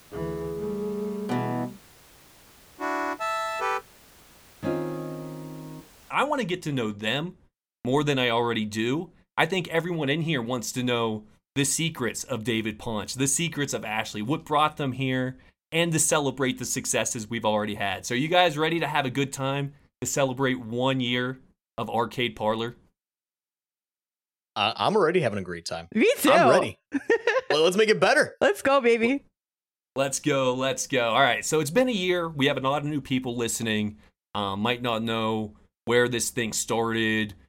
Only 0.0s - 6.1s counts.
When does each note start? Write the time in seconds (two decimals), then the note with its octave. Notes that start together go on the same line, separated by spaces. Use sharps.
0.12 D2 E3 G#4
0.57 G3 A3
1.29 B2 E3
2.80 D4 E4 F#4
3.20 E5 A5 E6
3.60 G4 A4 B4
4.62 D#3 C4 C#4 D#4 F4